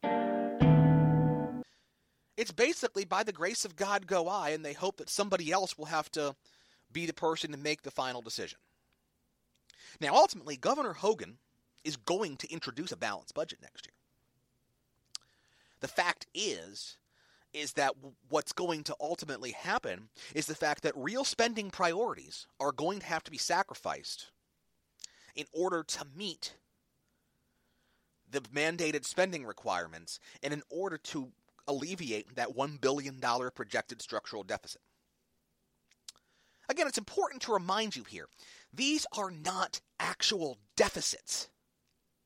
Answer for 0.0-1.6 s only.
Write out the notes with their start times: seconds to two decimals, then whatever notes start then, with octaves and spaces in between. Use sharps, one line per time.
0.04 G3 A#3 D4
0.60 D#1 D3 D#3 A3 B3 C4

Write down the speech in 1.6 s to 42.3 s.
It's basically by the grace of God go I, and they hope that somebody else will have to be the person to make the final decision. Now, ultimately, Governor Hogan is going to introduce a balanced budget next year. The fact is, is that what's going to ultimately happen is the fact that real spending priorities are going to have to be sacrificed in order to meet the mandated spending requirements and in order to alleviate that $1 billion projected structural deficit. Again, it's important to remind you here these are not actual deficits.